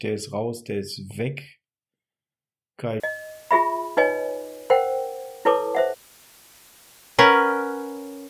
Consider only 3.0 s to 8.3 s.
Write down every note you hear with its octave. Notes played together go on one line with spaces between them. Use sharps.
D#5
F4 G#4 E5 B5
D#4 B4 C#5 D#5 G#5
A#4 C5 F#5 G5
E4 A4 B4 C#5 A5 D6
C5 E5 F#5
C#4 A#4 B4 F#5